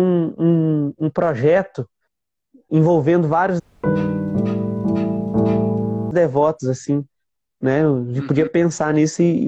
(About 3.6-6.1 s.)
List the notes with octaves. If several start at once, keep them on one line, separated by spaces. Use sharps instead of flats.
G2 D#3 G3 B4
A2 G3
A2 E3 G3
A2 E3 G3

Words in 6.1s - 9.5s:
devotos, assim, né? A gente podia uhum. pensar nisso e